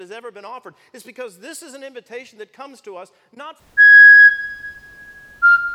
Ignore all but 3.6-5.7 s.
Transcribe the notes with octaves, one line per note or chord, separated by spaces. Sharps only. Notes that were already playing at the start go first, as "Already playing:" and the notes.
G#6
F6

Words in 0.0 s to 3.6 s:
has ever been offered, is because this is an invitation that comes to us not